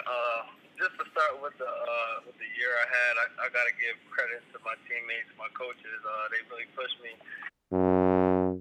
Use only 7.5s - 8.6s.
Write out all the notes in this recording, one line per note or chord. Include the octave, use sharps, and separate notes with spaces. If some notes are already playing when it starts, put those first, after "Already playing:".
F#2